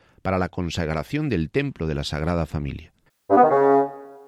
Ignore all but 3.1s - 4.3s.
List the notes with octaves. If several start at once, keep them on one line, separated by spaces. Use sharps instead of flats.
G2
B3
D#3
C#3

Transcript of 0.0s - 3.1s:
para la consagración del Templo de la Sagrada Familia.